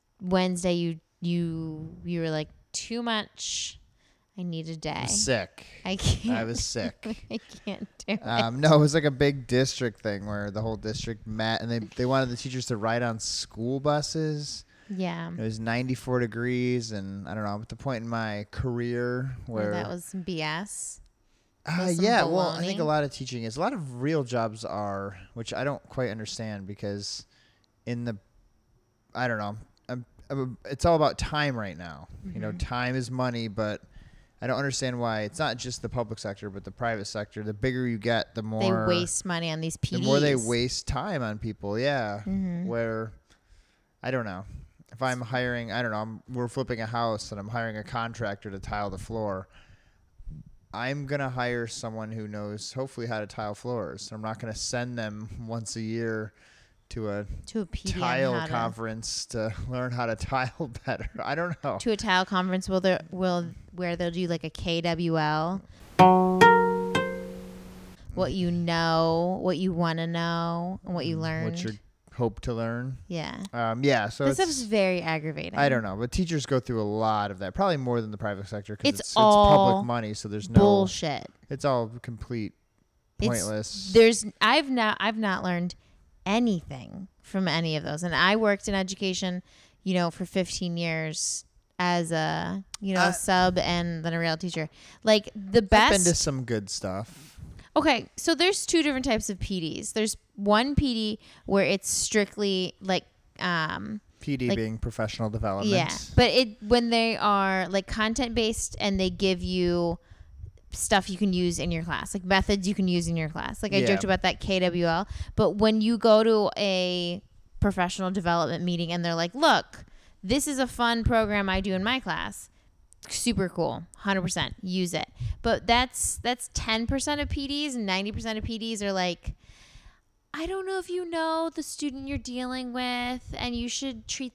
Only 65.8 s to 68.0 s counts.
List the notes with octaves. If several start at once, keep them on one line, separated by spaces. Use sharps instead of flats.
F#3
A#4
C5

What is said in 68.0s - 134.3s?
what you know, what you want to know, and what you learned. What you hope to learn. yeah, Um, yeah. So this it's, stuff's very aggravating. I don't know, but teachers go through a lot of that, probably more than the private sector because It's it's, it's, all public money, so there's no. bullshit. It's all complete It's- pointless. There's I've not I've not learned anything from any of those, and I worked in education, you know, for 15 years as a you know Uh, sub and then a real teacher. Like the I've best been to some good stuff. Okay, so there's two different types of PDs. There's one PD where it's strictly like um PD Like- being professional development. yeah, but it when they are like content based and they give you stuff you can use in your class, like methods you can use in your class. Like I Yeah. joked about that KWL, but when you go to a professional development meeting and they're like, "Look, this is a fun program I do in my class." Super cool. 100% use it. But that's that's 10% of PDs and 90% of PDs are like I don't know if you know the student you're dealing with, and you should treat